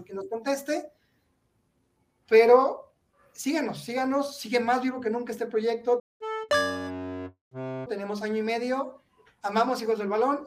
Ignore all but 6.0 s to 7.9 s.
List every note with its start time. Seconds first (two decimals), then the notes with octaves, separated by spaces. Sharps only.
6.22 A4
6.51 F#2 D5 D6 G#6
7.54 C3